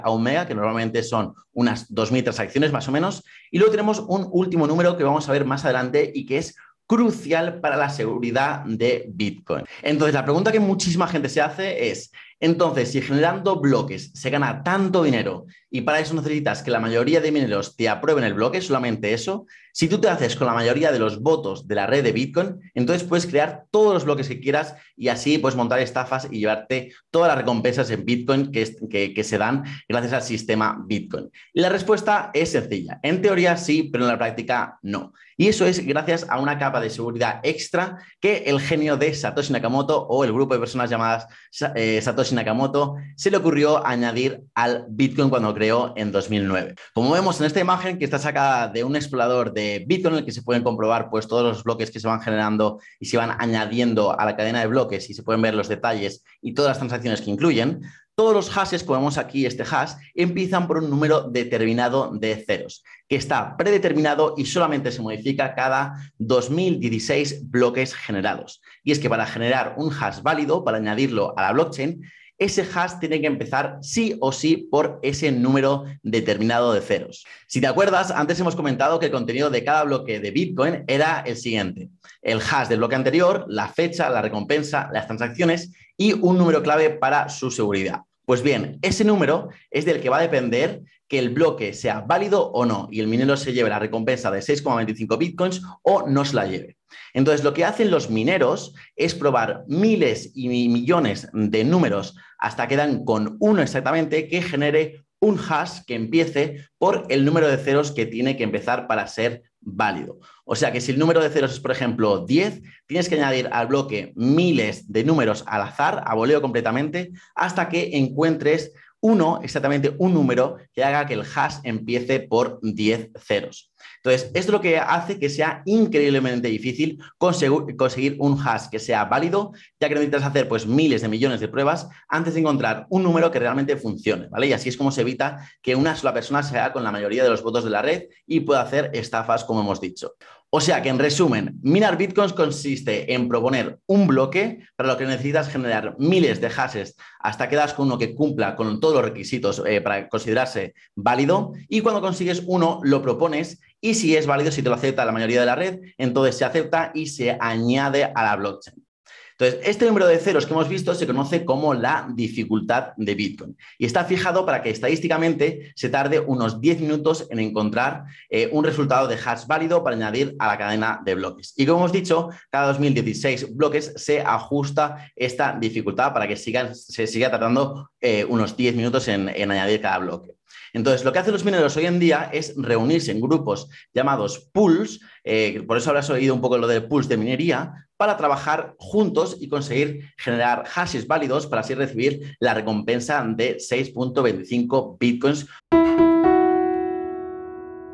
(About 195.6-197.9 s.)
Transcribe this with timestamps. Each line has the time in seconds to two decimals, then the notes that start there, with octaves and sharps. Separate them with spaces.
195.72 E4
195.98 E4
196.24 F#4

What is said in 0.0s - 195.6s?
a un mega, que normalmente son unas 2.000 transacciones más o menos. Y luego tenemos un último número que vamos a ver más adelante y que es crucial para la seguridad de Bitcoin. Entonces, la pregunta que muchísima gente se hace es, entonces, si generando bloques se gana tanto dinero y para eso necesitas que la mayoría de mineros te aprueben el bloque, solamente eso, si tú te haces con la mayoría de los votos de la red de Bitcoin, entonces puedes crear todos los bloques que quieras y así puedes montar estafas y llevarte todas las recompensas en Bitcoin que, se dan gracias al sistema Bitcoin. Y la respuesta es sencilla. En teoría sí, pero en la práctica no. Y eso es gracias a una capa de seguridad extra que el genio de Satoshi Nakamoto o el grupo de personas llamadas eh, Satoshi Nakamoto se le ocurrió añadir al Bitcoin cuando creó en 2009. Como vemos en esta imagen que está sacada de un explorador de Bitcoin en el que se pueden comprobar pues todos los bloques que se van generando y se van añadiendo a la cadena de bloques y se pueden ver los detalles y todas las transacciones que incluyen, todos los hashes, como vemos aquí, este hash, empiezan por un número determinado de ceros, que está predeterminado y solamente se modifica cada 2016 bloques generados. Y es que para generar un hash válido, para añadirlo a la blockchain, ese hash tiene que empezar sí o sí por ese número determinado de ceros. Si te acuerdas, antes hemos comentado que el contenido de cada bloque de Bitcoin era el siguiente. El hash del bloque anterior, la fecha, la recompensa, las transacciones y un número clave para su seguridad. Pues bien, ese número es del que va a depender que el bloque sea válido o no y el minero se lleve la recompensa de 6,25 bitcoins o no se la lleve. Entonces, lo que hacen los mineros es probar miles y millones de números hasta que dan con uno exactamente que genere un hash que empiece por el número de ceros que tiene que empezar para ser válido. O sea que si el número de ceros es, por ejemplo, 10, tienes que añadir al bloque miles de números al azar, a voleo completamente, hasta que encuentres uno, exactamente un número que haga que el hash empiece por 10 ceros. Entonces, esto es lo que hace que sea increíblemente difícil conseguir un hash que sea válido, ya que necesitas hacer pues miles de millones de pruebas antes de encontrar un número que realmente funcione, ¿vale? Y así es como se evita que una sola persona se haga con la mayoría de los votos de la red y pueda hacer estafas, como hemos dicho. O sea que, en resumen, minar bitcoins consiste en proponer un bloque para lo que necesitas generar miles de hashes hasta que das con uno que cumpla con todos los requisitos eh, para considerarse válido y cuando consigues uno lo propones y si es válido, si te lo acepta la mayoría de la red, entonces se acepta y se añade a la blockchain. Entonces, este número de ceros que hemos visto se conoce como la dificultad de Bitcoin y está fijado para que estadísticamente se tarde unos 10 minutos en encontrar eh, un resultado de hash válido para añadir a la cadena de bloques. Y como hemos dicho, cada 2016 bloques se ajusta esta dificultad para que se siga tardando eh, unos 10 minutos en añadir cada bloque. Entonces, lo que hacen los mineros hoy en día es reunirse en grupos llamados pools, eh, por eso habrás oído un poco lo de pools de minería, para trabajar juntos y conseguir generar hashes válidos para así recibir la recompensa de 6.25 bitcoins